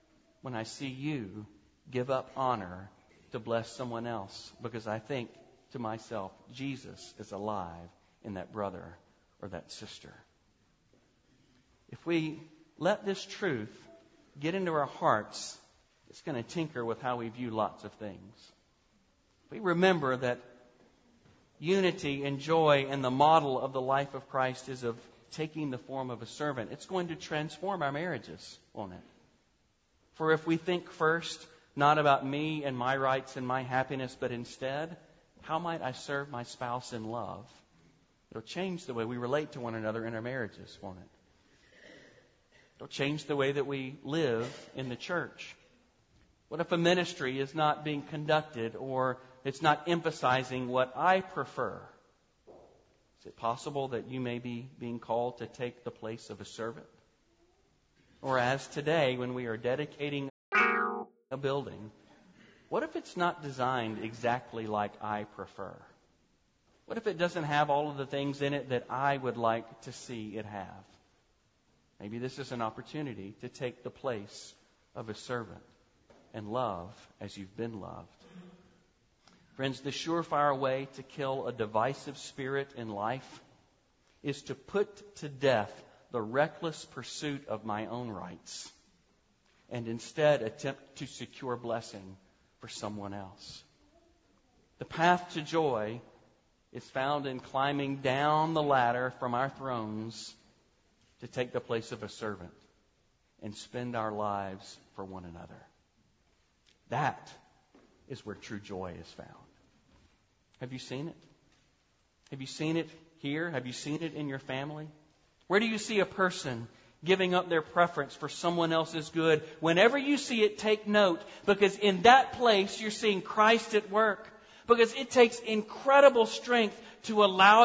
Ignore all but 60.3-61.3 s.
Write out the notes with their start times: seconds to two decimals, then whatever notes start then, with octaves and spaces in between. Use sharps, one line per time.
60.52 G4
60.55 G#3
60.57 F#4
60.60 A#3